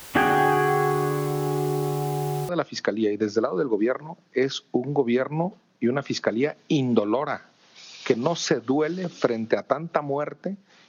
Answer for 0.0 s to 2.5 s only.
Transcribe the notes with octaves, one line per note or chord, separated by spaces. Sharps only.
D3 D4 F#4 G#4 G5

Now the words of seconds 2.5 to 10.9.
de la fiscalía y desde el lado del gobierno es un gobierno y una fiscalía indolora, que no se duele frente a tanta muerte